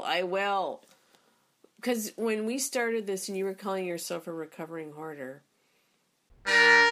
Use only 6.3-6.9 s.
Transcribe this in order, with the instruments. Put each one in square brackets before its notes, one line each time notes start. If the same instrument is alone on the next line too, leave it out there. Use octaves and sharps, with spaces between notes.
[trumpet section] G3 D4 G4 A#4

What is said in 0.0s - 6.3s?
I will. Because when we started this and you were calling yourself a recovering hoarder,